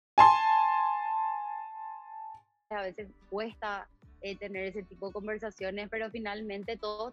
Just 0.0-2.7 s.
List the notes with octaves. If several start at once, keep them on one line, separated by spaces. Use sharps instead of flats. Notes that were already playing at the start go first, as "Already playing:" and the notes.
G#5 A5 C6